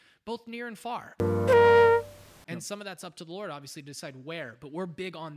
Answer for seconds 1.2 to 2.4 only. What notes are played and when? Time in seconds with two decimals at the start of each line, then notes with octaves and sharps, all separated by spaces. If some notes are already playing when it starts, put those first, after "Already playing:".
Already playing: G2 F3 A#3
1.48 C5
1.53 A#4